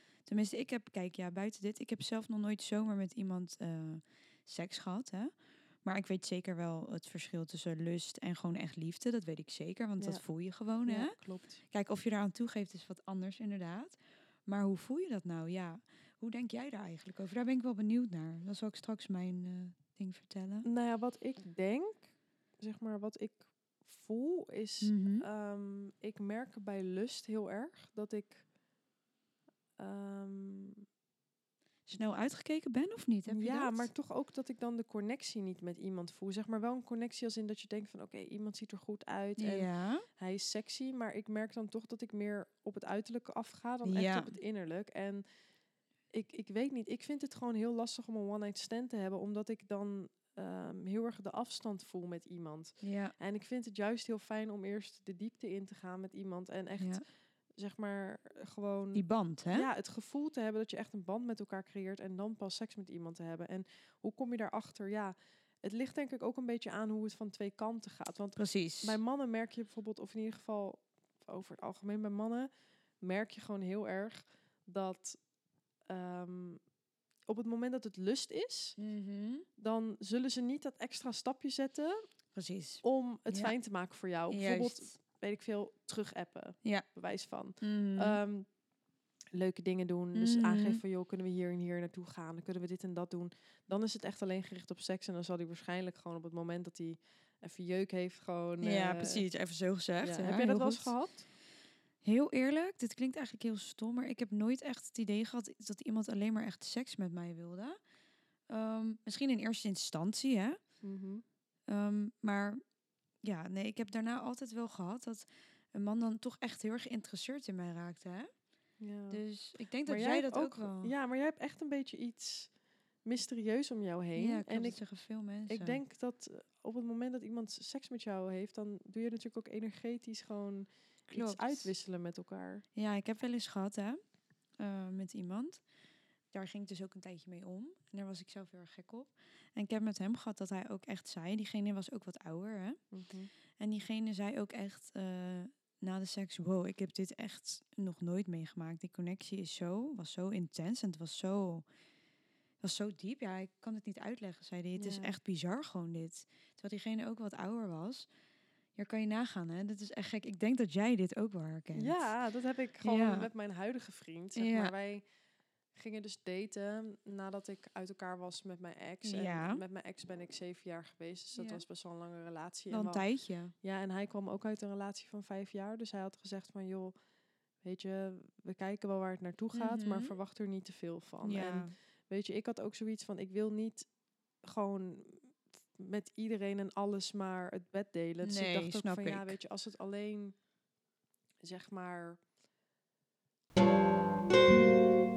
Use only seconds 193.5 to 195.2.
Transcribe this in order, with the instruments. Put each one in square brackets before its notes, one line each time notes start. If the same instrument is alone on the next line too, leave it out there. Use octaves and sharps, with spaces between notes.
[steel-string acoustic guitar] G2 F3 [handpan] G3 C#5
[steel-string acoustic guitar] F#4 C5
[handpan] G3 A3 A#3